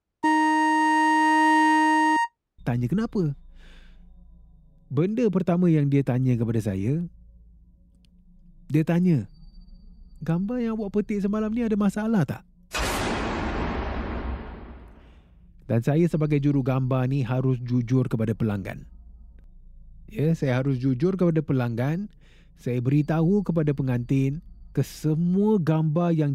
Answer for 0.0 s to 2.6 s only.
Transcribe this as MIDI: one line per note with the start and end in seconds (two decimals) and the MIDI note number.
0.24 2.16 63
0.24 2.24 82